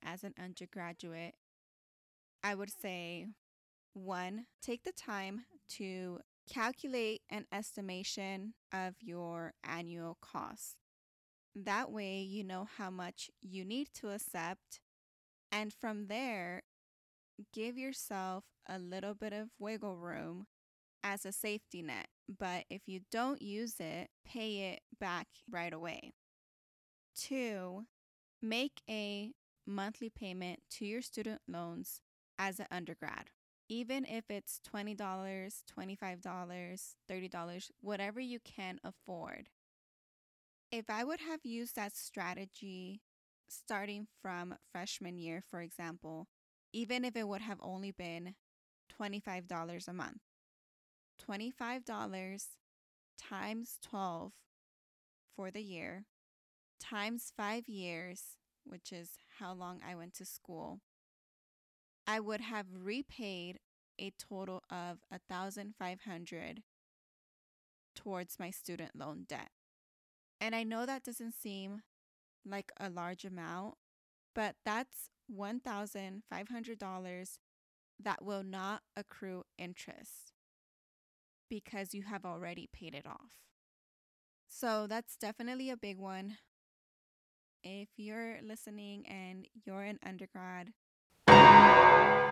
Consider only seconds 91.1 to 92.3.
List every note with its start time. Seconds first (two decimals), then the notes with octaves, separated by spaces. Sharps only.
91.28 G#1 C#2 F#4 B4 A#5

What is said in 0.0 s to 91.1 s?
as an undergraduate, I would say one, take the time to calculate an estimation of your annual costs. That way, you know how much you need to accept. And from there, give yourself a little bit of wiggle room as a safety net. But if you don't use it, pay it back right away. Two, make a monthly payment to your student loans as an undergrad. Even if it's $20, $25, $30, whatever you can afford. If I would have used that strategy starting from freshman year, for example, even if it would have only been $25 a month, $25 times 12 for the year times five years, which is how long I went to school, I would have repaid a total of a thousand five hundred towards my student loan debt. And I know that doesn't seem like a large amount, but that's $1,500 that will not accrue interest because you have already paid it off. So that's definitely a big one. If you're listening and you're an undergrad,